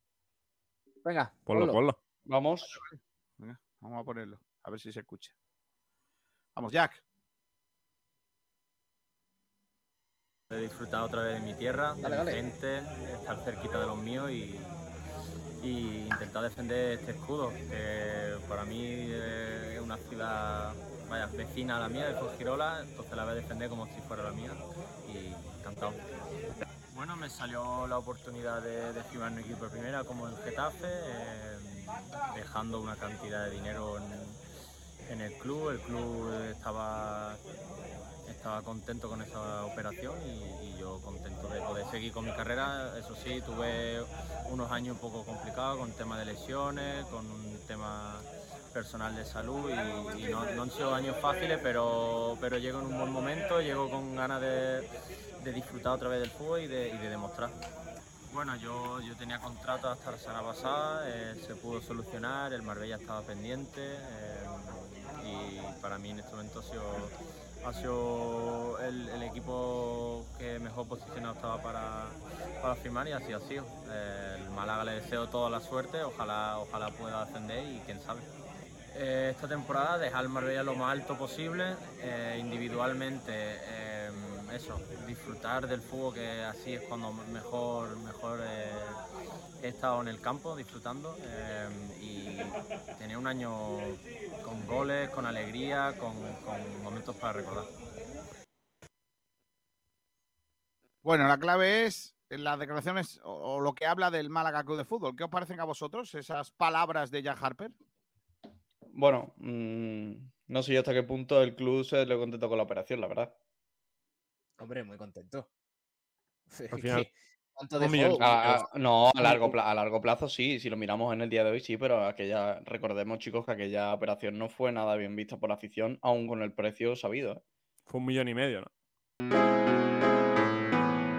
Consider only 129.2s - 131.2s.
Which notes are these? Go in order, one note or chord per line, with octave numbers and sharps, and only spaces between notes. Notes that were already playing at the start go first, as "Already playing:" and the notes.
Already playing: B2
G#3 C4 E4 G#4
B2
G#3 C4 E4 G#4
A2
E3 B3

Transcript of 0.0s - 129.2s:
Venga, Ponlo, ponlo. ponlo. Vamos. Venga, vamos a ponerlo, a ver si se escucha. Vamos, Jack. He disfrutado otra vez de mi tierra, de mi dale. gente, estar cerquita de los míos y, y intentar defender este escudo, que para mí es una ciudad vaya, vecina a la mía, de Fuengirola, entonces la voy a defender como si fuera la mía y encantado. Bueno, me salió la oportunidad de, de firmar un equipo de primera como el Getafe, eh, dejando una cantidad de dinero en, en el club. El club estaba estaba contento con esa operación y, yo contento de poder seguir con mi carrera. Eso sí, tuve unos años un poco complicados con temas de lesiones, con un tema personal de salud y, no, no han sido años fáciles, pero, pero llego en un buen momento, llego con ganas de, disfrutar otra vez del fútbol y de demostrar. Bueno, yo, yo tenía contrato hasta la semana pasada, eh, se pudo solucionar, el Marbella estaba pendiente eh, y para mí en este momento ha sido, ha sido el, el equipo que mejor posicionado estaba para, para firmar y así ha sido. Eh, el Málaga le deseo toda la suerte, ojalá, ojalá pueda ascender y quién sabe. Eh, esta temporada dejar el Marbella lo más alto posible, eh, individualmente, eh, eso, disfrutar del fútbol, que así es cuando mejor, mejor he estado en el campo disfrutando y tener un año con goles, con alegría, con, momentos para recordar. Bueno, la clave es las declaraciones o, o lo que habla del Málaga Club de Fútbol. ¿Qué os parecen a vosotros esas palabras de Jack Harper? Bueno, mm, no sé yo hasta qué punto el club se le contento con la operación, la verdad. Hombre, muy contento. Al final, ¿Cuánto un dejó? millón. A- a- no, a largo, pla- a largo plazo sí, si lo miramos en el día de hoy sí, pero aquella, recordemos chicos que aquella operación no fue nada bien vista por la afición, aún con el precio sabido. ¿eh? Fue un millón y medio, ¿no?